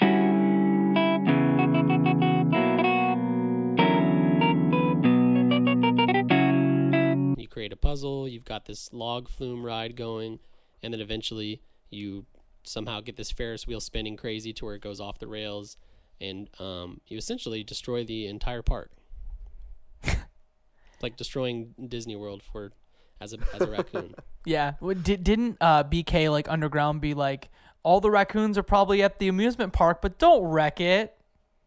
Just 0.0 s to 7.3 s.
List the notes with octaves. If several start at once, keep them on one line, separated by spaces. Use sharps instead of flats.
D3 G3 C#4 E4 F#4
E4
E2 C#3 E3
F#4
E4
F#4
F#4
F#4
B2 F#3 A#3 E4
E4
F#4
E2 D3 F#3 C#4 E4 A#4
A#4
B4
B2 F#3 B3
C#5
D5
C#5
A#4
A#4
F#4
G4
C#3 F#3 C#4 E4 F#4
E4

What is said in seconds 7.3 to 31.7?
You create a puzzle. You've got this log flume ride going, and then eventually you somehow get this Ferris wheel spinning crazy to where it goes off the rails, and um, you essentially destroy the entire park. like destroying Disney World for as a as a raccoon. Yeah. Well, Did, didn't uh, BK like Underground be like all the raccoons are probably at the amusement park, but don't wreck it.